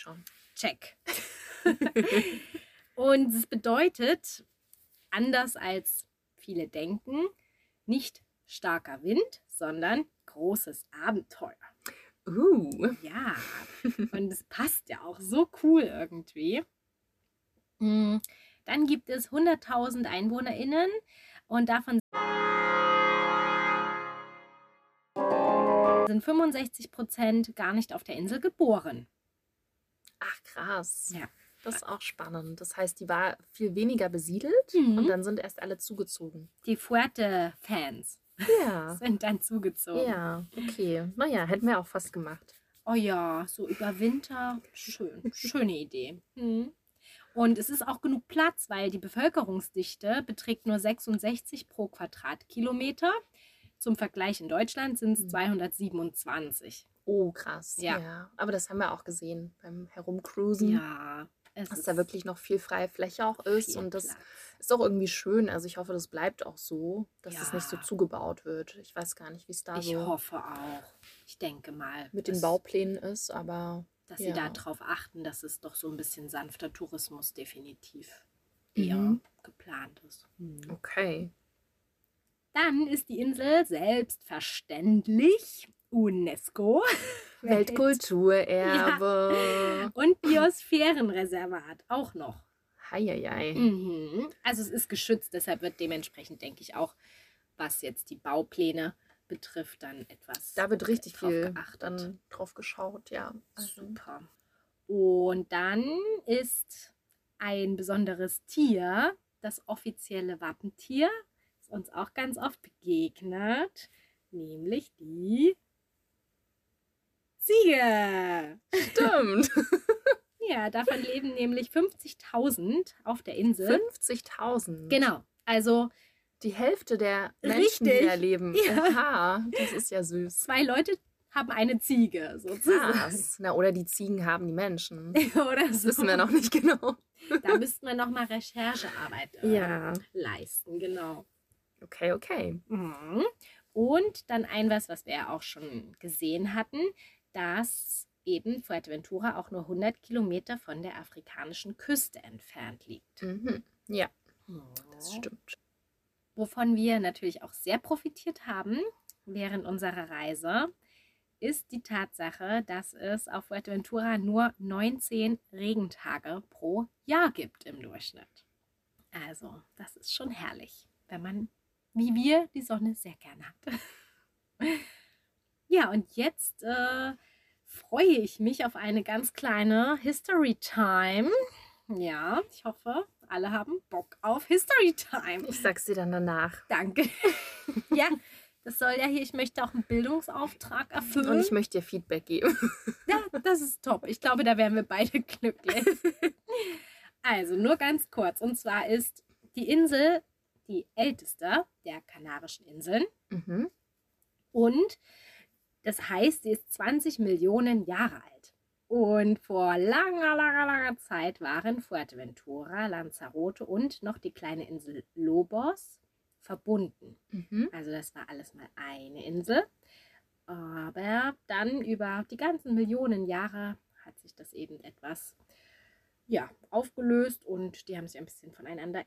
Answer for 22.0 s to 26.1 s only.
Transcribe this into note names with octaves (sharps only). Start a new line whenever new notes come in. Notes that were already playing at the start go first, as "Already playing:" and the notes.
G#2 C#3 F3 G#4
G3 C#4 C5
F3 D#5 G5 A5
G#3 F4
B5
G#4 A#4 D6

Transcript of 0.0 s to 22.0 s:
schon. Check. Und es bedeutet, anders als viele denken, nicht starker Wind, sondern großes Abenteuer. Uh. Ja, und es passt ja auch so cool irgendwie. Mm, Dann gibt es 100.000 EinwohnerInnen und davon